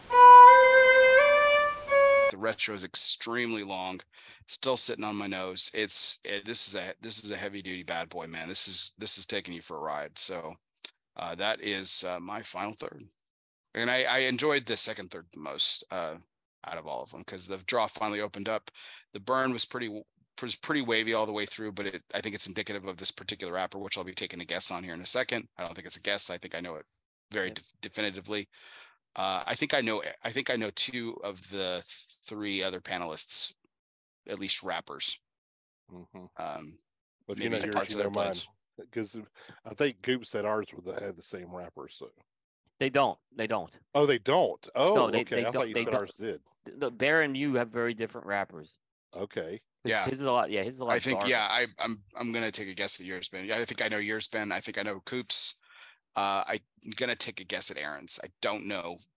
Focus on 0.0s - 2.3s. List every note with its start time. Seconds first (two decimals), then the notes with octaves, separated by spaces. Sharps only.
0.12 B4
0.47 C5
1.18 D5
1.89 C#5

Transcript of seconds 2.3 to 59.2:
The retro is extremely long, still sitting on my nose. It's it, this is a this is a heavy duty bad boy, man. This is this is taking you for a ride. So uh, that is uh, my final third, and I, I enjoyed the second third the most uh, out of all of them because the draw finally opened up. The burn was pretty was pretty wavy all the way through, but it, I think it's indicative of this particular wrapper, which I'll be taking a guess on here in a second. I don't think it's a guess. I think I know it very de- definitively. Uh, I think I know. I think I know two of the three other panelists, at least wrappers. Mhm. Um, But you know parts you of their know mine. blends. Because I think Coop said ours would have had the same wrapper. So They don't. They don't. oh, they don't. Oh, no, they- okay. they I don't- thought you they said don't. ours did. The- The Bear and you have very different wrappers. Okay. Yeah. His is a lot. Yeah, his is a lot. I think darker. yeah, I I'm I'm gonna take a guess at yours, Ben. Yeah, I think I know yours, Ben. I think I know Coops. Uh, I'm gonna take a guess at Aaron's. I don't know.